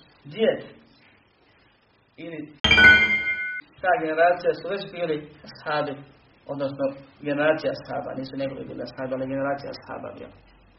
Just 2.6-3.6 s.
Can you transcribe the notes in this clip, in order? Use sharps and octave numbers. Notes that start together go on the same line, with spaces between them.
G7
D7
F#6
C7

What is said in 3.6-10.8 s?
ta generacija su već bili ashabi, odnosno generacija ashaba, nisu njegovi bili ashabi, ali generacija ashaba bila.